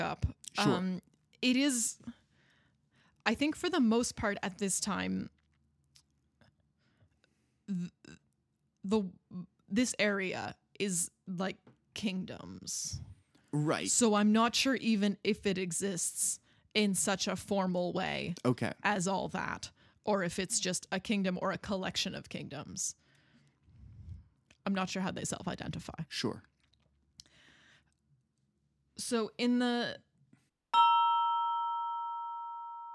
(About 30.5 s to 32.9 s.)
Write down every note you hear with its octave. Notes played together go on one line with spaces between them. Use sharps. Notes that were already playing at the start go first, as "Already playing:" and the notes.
A#5 E6 G7